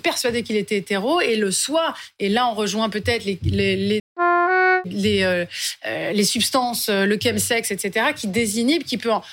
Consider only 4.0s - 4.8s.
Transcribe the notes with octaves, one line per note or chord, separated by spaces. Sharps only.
F4
F#4